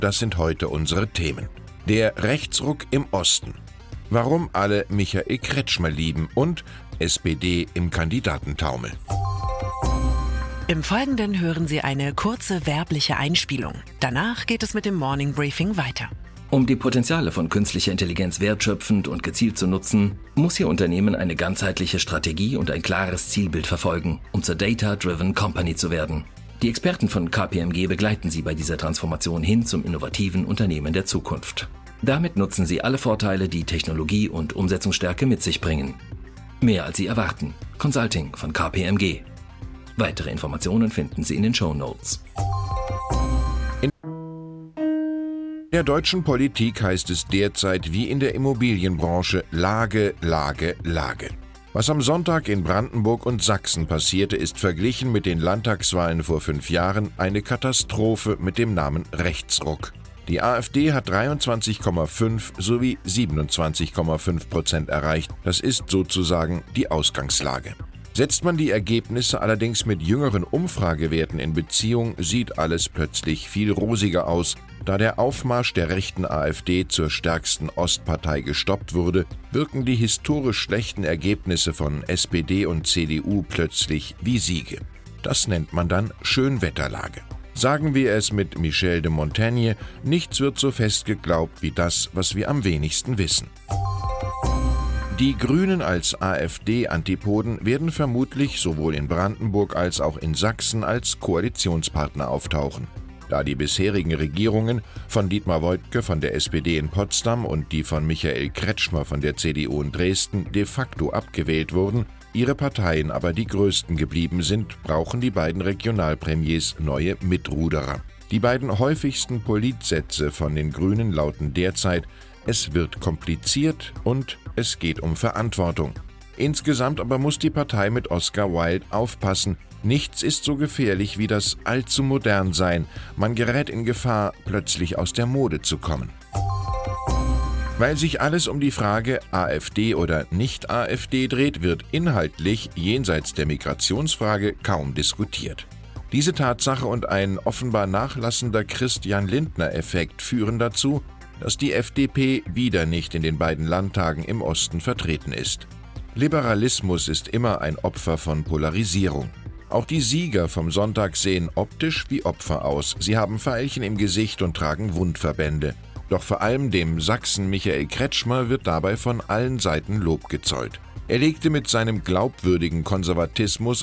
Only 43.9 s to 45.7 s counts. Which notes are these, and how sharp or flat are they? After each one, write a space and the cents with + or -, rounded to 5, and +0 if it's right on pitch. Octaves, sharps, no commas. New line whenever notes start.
E3 -35
D#4 +5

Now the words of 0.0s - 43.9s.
das sind heute unsere Themen. Der Rechtsruck im Osten. Warum alle Michael Kretschmer lieben und SPD im Kandidatentaumel. Im Folgenden hören Sie eine kurze werbliche Einspielung. Danach geht es mit dem Morning Briefing weiter. Um die Potenziale von künstlicher Intelligenz wertschöpfend und gezielt zu nutzen, muss Ihr Unternehmen eine ganzheitliche Strategie und ein klares Zielbild verfolgen, um zur Data-Driven Company zu werden. Die Experten von KPMG begleiten Sie bei dieser Transformation hin zum innovativen Unternehmen der Zukunft. Damit nutzen Sie alle Vorteile, die Technologie und Umsetzungsstärke mit sich bringen. Mehr als Sie erwarten. Consulting von KPMG. Weitere Informationen finden Sie in den Show Notes. In